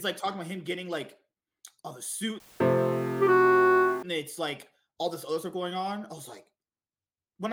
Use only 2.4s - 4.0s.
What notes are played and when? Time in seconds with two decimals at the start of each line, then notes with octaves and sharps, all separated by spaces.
2.60 C3 F3 A3 C4
3.21 G4
3.28 F#4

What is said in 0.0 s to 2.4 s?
like talking about him getting like oh the suit